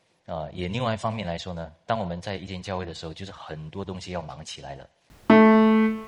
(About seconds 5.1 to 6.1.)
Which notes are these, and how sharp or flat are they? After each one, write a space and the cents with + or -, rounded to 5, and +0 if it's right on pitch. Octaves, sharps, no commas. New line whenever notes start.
A3 -5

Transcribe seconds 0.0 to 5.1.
啊，也另外一方面来说呢，当我们在一间教会的时候，就是很多东西要忙起来了，